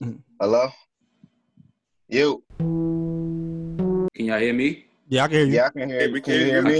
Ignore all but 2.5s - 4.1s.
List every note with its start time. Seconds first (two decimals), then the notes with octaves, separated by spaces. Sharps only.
2.60 E3
3.79 F#3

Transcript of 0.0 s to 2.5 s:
Hello. You.